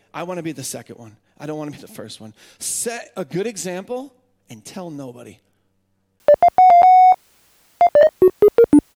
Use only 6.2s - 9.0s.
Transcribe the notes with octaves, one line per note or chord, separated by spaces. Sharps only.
D5
F5
F#5
F5
F#5
F5
D5
D#5
F#4
G#4
A#4
D4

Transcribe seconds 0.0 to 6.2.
I want to be the second one. I don't want to be the first one. Set a good example and tell nobody.